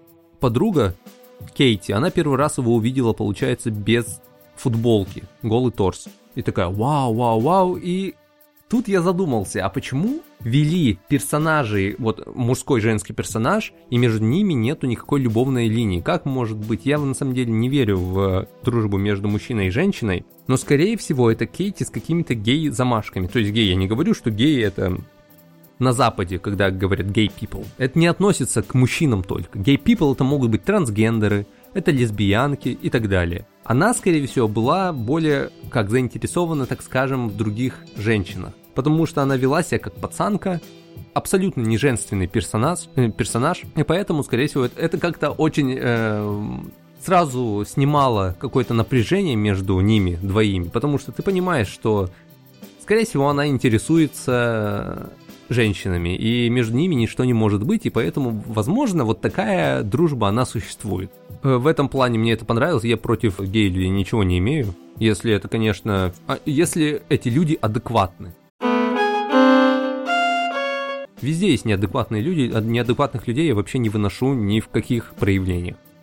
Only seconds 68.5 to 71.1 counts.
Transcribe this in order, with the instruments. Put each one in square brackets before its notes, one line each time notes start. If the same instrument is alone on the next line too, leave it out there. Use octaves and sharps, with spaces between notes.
[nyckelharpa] A3 B3
G#4 G#5
C4 D4
F5
C#5